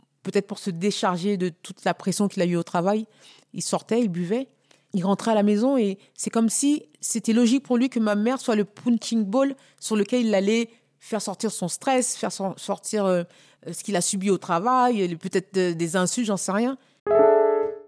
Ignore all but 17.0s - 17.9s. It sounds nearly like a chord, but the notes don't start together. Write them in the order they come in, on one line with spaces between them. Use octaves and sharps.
G#4 E5 A4 D4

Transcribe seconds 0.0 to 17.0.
peut-être pour se décharger de toute la pression qu'il a eue au travail, il sortait, il buvait, il rentrait à la maison et c'est comme si c'était logique pour lui que ma mère soit le punching ball sur lequel il allait faire sortir son stress, faire sortir euh, ce qu'il a subi au travail, peut-être des insultes, j'en sais rien.